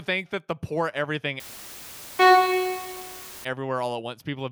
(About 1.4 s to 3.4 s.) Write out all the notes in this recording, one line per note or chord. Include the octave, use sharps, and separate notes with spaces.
F#4